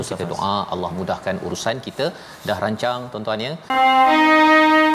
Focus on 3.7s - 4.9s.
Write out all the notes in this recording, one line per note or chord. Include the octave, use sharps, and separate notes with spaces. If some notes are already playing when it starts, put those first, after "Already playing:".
Already playing: C4
D#4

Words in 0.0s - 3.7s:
Betul, Kita doa Allah mudahkan urusan kita. Dah rancang tuan-tuan ya?